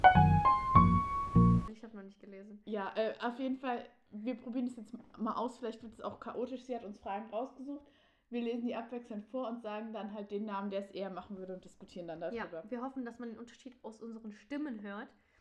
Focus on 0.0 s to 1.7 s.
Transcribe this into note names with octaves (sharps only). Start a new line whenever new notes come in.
F#5
F#1 F#2 D#3 G#5
C6
G#1 F#2 F3 A#3 C#6
A#1 A#2 F3 A#3